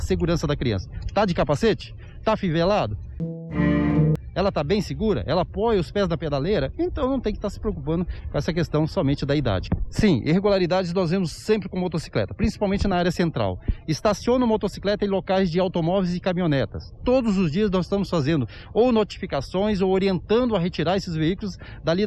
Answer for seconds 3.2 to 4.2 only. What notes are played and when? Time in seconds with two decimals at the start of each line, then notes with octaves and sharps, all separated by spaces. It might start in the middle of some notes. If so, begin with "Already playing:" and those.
Already playing: E3
3.50 D2 D3 F3
3.90 E3
3.95 D#3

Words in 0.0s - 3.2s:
segurança da criança. Tá de capacete? Tá fivelado?